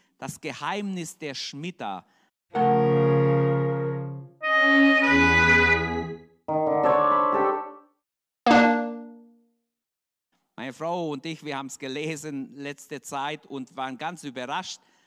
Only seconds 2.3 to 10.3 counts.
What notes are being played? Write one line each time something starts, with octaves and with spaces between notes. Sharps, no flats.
C#3 F3 A3 A#4 F#5
C#4 D#5
E2 G#4 B4 B6
D#3
D3
D4 A4 C5 C#5
B5
G4 A4 G5
A#3 D4